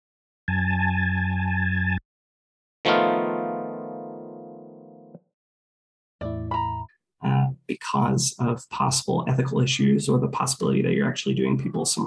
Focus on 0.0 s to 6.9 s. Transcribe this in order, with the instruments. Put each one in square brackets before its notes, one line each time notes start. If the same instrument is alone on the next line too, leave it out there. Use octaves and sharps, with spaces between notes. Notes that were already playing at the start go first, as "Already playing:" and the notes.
[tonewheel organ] F#2 G#5 A5
[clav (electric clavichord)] D#3 F3 A3 B3 D#4 F4
[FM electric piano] E2 A2 E4 [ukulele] D5
[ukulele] A#5 B5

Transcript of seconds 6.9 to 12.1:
uh, because of possible ethical issues or the possibility that you're actually doing people some